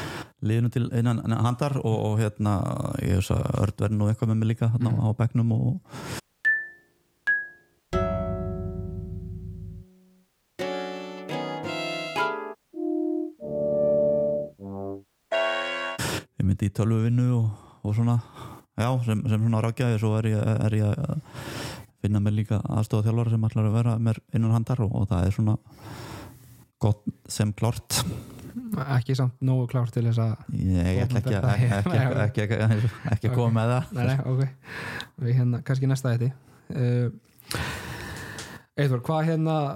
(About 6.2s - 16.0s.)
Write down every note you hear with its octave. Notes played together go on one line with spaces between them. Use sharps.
A6
G#6
G#1 E2 G2 F#3 E5
F#3 C#4 D4 F#4 A4
D#3 B3 C#4 G#4
F3 D#4 F4 E5 F5
A3 D4 G4 G#4 G#5 B5 F6
D#4 F4
F#1 D2 A3 D5
G2
F2 C#5 E5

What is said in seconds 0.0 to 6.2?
liðinu til innan handar og, og hérna ég veist að Örd verði nú eitthvað með mig líka hérna á bekknum og